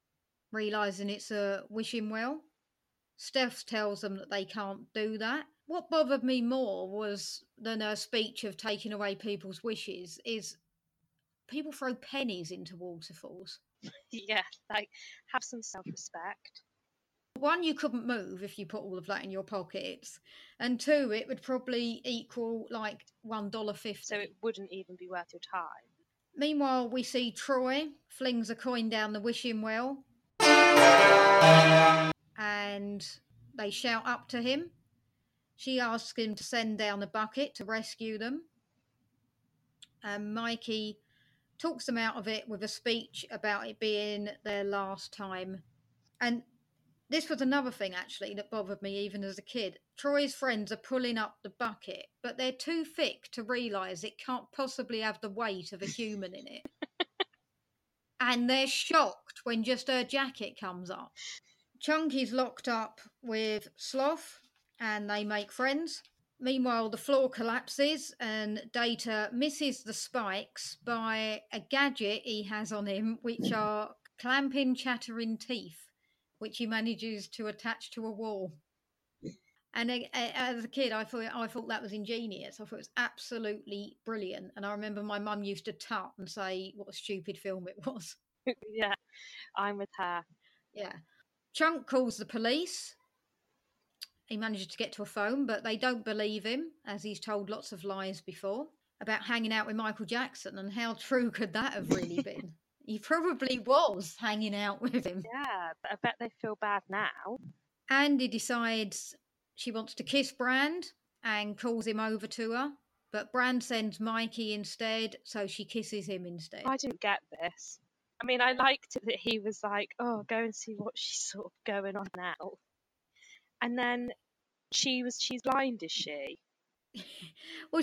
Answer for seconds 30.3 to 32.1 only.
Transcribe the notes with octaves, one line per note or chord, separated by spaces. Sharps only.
D4 F4 A4
C3 A#4
G3
D#3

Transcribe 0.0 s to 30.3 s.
realizing it's a wishing well. Steph tells them that they can't do that. What bothered me more was than a speech of taking away people's wishes is people throw pennies into waterfalls. yeah, like have some self-respect. One, you couldn't move if you put all of that in your pockets, and two, it would probably equal like one dollar fifty. So it wouldn't even be worth your time. Meanwhile, we see Troy flings a coin down the wishing well,